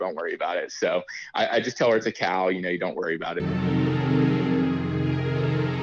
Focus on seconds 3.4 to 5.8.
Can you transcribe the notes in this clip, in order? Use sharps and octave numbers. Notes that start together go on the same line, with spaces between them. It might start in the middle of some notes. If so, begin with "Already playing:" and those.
Already playing: F2 C3 D#3 F#3 A4
A#4
G#4
F2 C3 D#3 G#4
A#4
A4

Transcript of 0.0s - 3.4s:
Don't worry about it. So I, I just tell her it's a cow. You know, you don't worry about it.